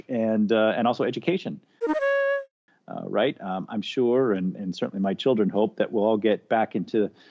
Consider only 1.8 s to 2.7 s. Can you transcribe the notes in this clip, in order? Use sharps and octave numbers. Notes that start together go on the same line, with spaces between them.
A#4
D#4
D#5
C#5